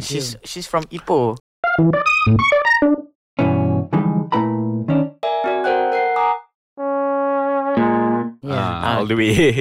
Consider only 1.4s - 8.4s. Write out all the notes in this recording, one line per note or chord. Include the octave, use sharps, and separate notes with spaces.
F5
E3
D5
D#6
A2
C#6
D5
A#5
D4
G2 B2 E3 B3 C#4
D3 E3 F3 G3 G#3 D#4
A#2 A3 E4 B4 A#5 B5
D#3 C#4 D4
A#4 D5 E5 G#5
C4 F#4 D5
A4 A#4 C5 F#5 G5 F#6
A#4 F#5 F#6 C7
G#5 A#5 D6 D#6
C#4
A#2 G#3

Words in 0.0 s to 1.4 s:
She's she's from Ipoh.